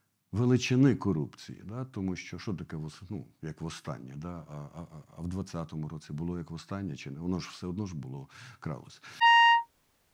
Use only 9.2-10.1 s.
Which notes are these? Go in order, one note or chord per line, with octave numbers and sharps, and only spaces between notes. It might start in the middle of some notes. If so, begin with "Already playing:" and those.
Already playing: A#5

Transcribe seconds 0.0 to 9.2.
величини корупції, да? тому що що таке ну, як востаннє, да? а, а, а- а в 20-му році було як востаннє, чи не? Воно ж все одно ж було кралось.